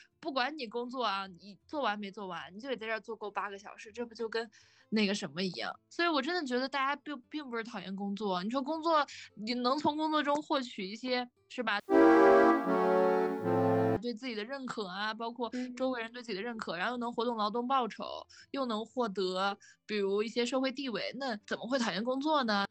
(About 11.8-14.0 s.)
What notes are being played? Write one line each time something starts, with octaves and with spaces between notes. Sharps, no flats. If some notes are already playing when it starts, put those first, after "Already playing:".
A#3 C#4 E4 G4
F#3 A3 C#4
A2 F3 A3 C4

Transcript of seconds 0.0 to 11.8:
不管你工作啊，你做完没做完，你就得在这儿做够八个小时，这不就跟那个什么一样？所以我真的觉得大家并并不是讨厌工作，你说工作你能从工作中获取一些是吧？